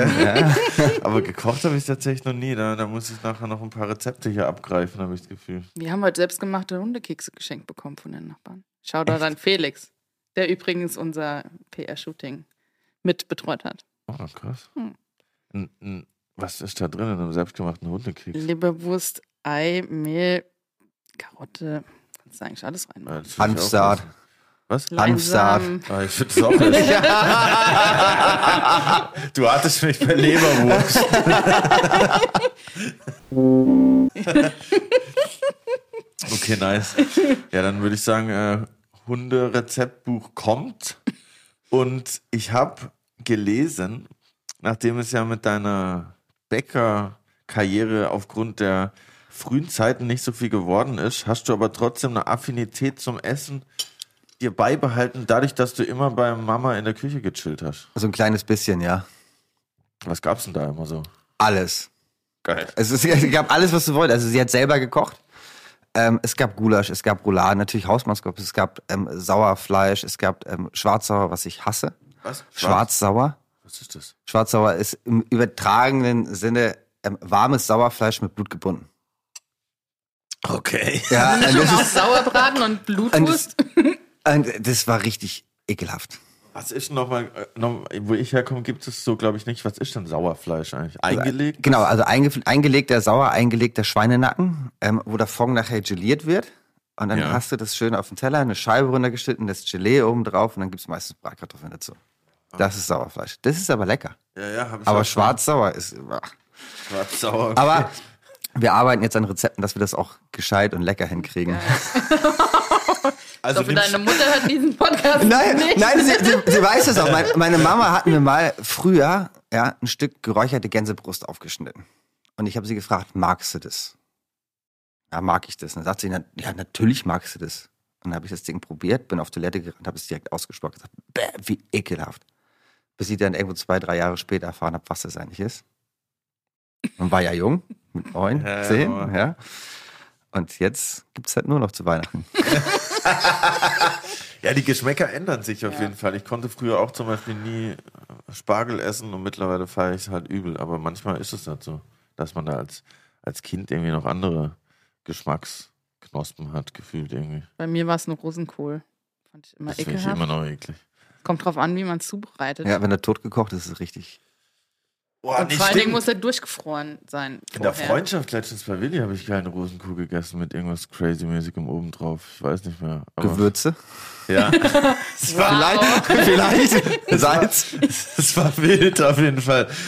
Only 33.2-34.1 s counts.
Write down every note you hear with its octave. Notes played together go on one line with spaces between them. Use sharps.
C3
C2 D4